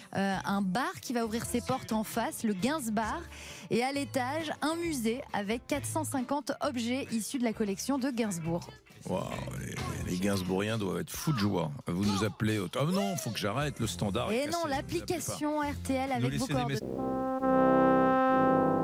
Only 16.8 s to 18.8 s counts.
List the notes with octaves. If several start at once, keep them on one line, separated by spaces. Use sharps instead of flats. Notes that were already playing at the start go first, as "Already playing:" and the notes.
Already playing: C2 A#2
C4
C2 C3 E3 C4
G#1 G2 E3